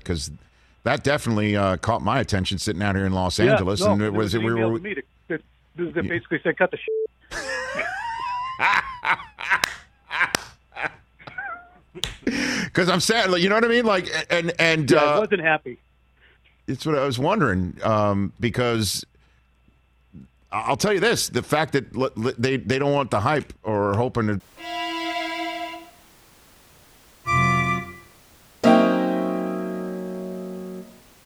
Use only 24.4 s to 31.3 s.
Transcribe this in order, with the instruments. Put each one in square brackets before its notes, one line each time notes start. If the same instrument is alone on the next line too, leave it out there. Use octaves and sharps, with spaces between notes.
[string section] E4 F5
[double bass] F1 C3 [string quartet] F#3 F4 [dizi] D6 [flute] B6
[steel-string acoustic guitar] F#3 A#3 C#4 [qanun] C4 D#4 [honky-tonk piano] D#5 E5 G5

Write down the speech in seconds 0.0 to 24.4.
Because that definitely uh, caught my attention sitting out here in Los Yeah, Angeles. no, and it there was, an we were, me that, that, that basically said cut the shit. because I'm sad, you know what I mean? Like, and, and, Yeah, uh, I wasn't happy. It's what I was wondering um, because I'll tell you this: the fact that l- l- they they don't want the hype or hoping that